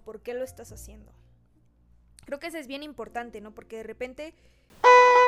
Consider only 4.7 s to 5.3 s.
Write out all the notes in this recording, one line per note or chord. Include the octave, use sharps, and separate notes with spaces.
B4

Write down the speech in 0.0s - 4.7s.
¿Por qué lo estás haciendo? Creo que eso es bien importante, ¿no? Porque de repente,